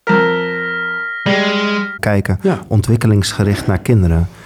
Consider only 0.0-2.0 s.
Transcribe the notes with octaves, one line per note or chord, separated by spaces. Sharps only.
F2 A#4 F6 A#6 B6
G3 G#3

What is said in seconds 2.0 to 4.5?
kijken ontwikkelingsgericht naar kinderen.